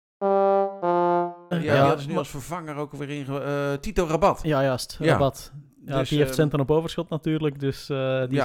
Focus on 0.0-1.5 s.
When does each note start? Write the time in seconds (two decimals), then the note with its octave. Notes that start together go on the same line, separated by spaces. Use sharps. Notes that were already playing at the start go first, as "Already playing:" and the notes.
0.22 G3
0.83 F3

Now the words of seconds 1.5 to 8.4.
ja, Ja. die ze nu als vervanger ook weer in... eh, Tito Rabat. Ja, juist. Ja. Rabat. Ja, Dus, die heeft centen op overschot natuurlijk, dus eh, die Ja.